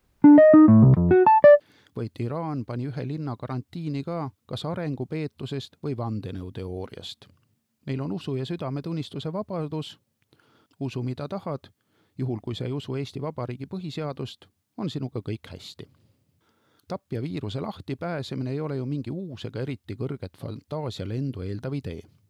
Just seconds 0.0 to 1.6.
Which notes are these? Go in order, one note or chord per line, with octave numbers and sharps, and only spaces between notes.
D4
D#5
D#4
A2
C2
F2
F#4
A5
D5